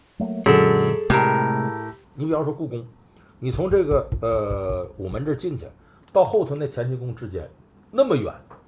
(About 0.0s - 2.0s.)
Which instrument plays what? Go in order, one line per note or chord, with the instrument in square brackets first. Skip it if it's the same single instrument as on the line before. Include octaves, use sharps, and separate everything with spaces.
[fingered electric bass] F#3 A3 A#3
[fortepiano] F#2 [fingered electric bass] A#2 D3 G#3 [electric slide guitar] G#4 A4
[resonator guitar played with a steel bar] A2 A#4 [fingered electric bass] C3 G#3 A3 [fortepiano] G4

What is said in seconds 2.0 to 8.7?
你比方说故宫，你从这个呃午门这儿进去，到后头那乾清宫之间那么远，